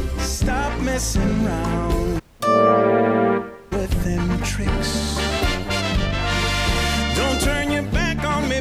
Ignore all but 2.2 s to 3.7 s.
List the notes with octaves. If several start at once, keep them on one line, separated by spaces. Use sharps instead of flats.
A2 G3 A#3 D5